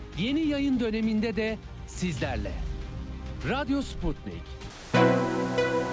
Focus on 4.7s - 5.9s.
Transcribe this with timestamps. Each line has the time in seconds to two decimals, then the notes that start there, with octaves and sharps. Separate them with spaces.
4.94 B2 F#3 C4 E4 B4
5.58 B4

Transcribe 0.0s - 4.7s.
yeni yayın döneminde de sizlerle. Radyo Sputnik.